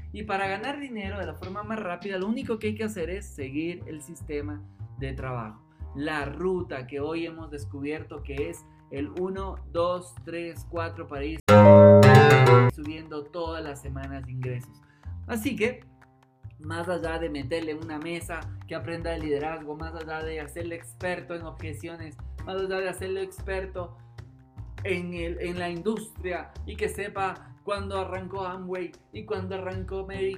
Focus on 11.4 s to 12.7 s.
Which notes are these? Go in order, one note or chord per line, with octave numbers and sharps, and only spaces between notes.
G#2 C5
D5
C3
D3
C3
B2